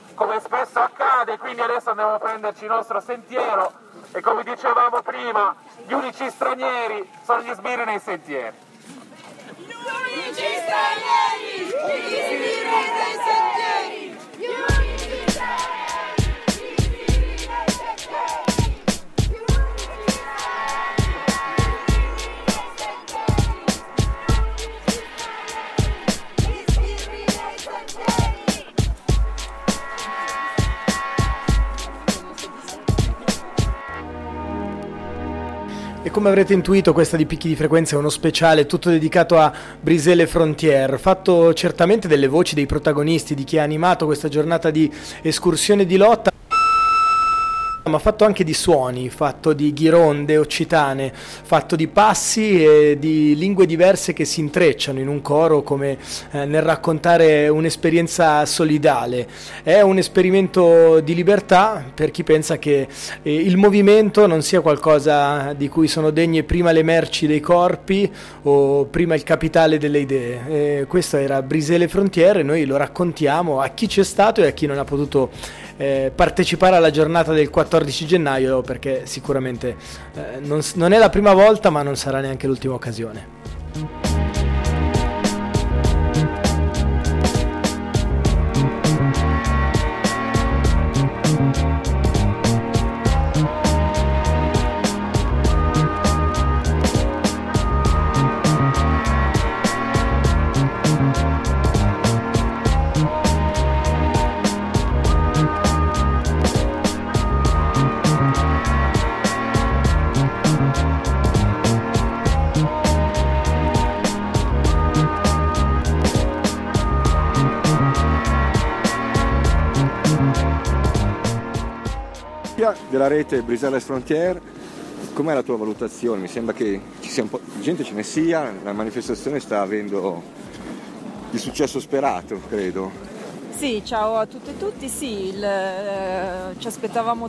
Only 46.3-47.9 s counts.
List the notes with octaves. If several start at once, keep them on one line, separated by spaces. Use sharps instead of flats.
E6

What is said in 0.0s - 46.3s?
come spesso accade, quindi adesso andiamo a prenderci il nostro sentiero. E come dicevamo prima, gli unici stranieri sono gli sbirri nei sentieri. Gli unici stranieri, gli sbirri nei sentieri, come avrete intuito questa di Picchi di Frequenza è uno speciale tutto dedicato a Brisele Frontier, fatto certamente delle voci dei protagonisti, di chi ha animato questa giornata di escursione di lotta,